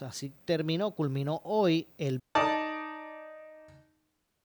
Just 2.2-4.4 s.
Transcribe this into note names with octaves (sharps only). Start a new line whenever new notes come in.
D#4 D5 A5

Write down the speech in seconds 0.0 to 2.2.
Así terminó, culminó hoy el